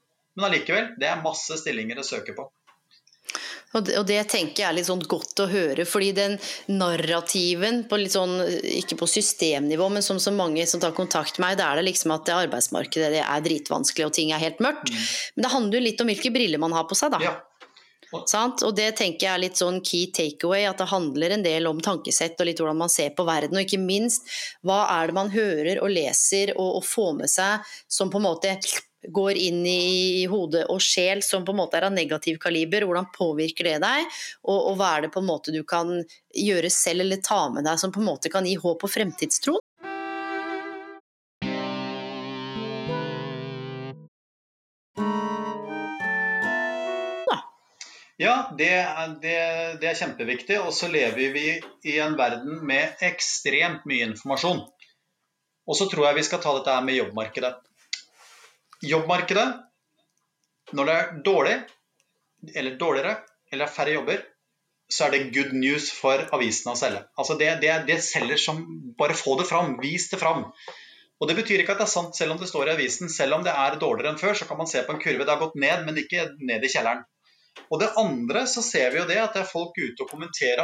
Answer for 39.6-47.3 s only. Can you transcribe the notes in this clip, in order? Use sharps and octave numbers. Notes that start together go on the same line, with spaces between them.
E4 G4
C3 G3 C4 D#4
A3
D#3 B4
D3 G#3 A3 A#5 B5
D#4 G5
F#3 A3 A5
B3 F4 E5 A#5
F#4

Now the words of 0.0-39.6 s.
Men allikevel, det er masse stillinger å søke på. Og det, og det, tenker jeg er litt sånn godt å høre, fordi den narrativen, på sånn, ikke på systemnivå, men som så mange som tar kontakt med meg, da er det liksom at det arbeidsmarkedet det er dritvanskelig og ting er helt mørkt. Mm. Men det handler jo litt om hvilke briller man har på seg, da. Ja. Og det tenker jeg er litt sånn key takeaway, at det handler en del om tankesett og litt hvordan man ser på verden, og ikke minst hva er det man hører og leser og, og får med seg som på en måte går inn i hode og sjel som på en måte er av negativ kaliber, hvordan påvirker det deg, og, og, hva er det på en måte du kan gjøre selv eller ta med deg som på en måte kan gi håp og fremtidstro?